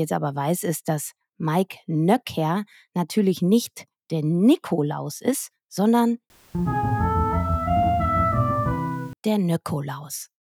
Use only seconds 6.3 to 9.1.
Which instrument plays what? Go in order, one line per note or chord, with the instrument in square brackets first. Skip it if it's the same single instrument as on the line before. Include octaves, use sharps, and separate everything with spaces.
[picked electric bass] F3
[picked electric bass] C3 E3 [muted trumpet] G#4
[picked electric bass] A2 C3
[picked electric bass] F2 A2 [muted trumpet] A4
[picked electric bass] E2 G#2
[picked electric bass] F2 [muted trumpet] E5
[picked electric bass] E2
[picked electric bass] F2 [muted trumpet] F5
[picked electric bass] G#2
F2 A2
[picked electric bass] E2 G#2 [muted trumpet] E5
[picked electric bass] F2 A2
[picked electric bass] G#2 B2 [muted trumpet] D5
[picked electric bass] A2 C3
[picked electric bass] C3 E3 [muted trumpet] B4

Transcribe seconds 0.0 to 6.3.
jetzt aber weiß, ist, dass Mike Nöcker natürlich nicht der Nikolaus ist, sondern